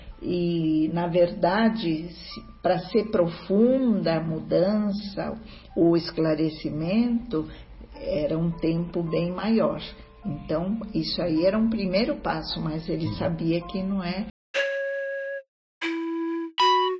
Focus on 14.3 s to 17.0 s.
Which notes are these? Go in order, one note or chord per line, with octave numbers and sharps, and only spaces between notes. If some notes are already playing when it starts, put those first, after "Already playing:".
C#5
E4
F#4 B5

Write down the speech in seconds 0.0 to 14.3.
E, na verdade, para ser profunda a mudança, o esclarecimento, era um tempo bem maior. Então, isso aí era um primeiro passo, mas ele sabia que não é.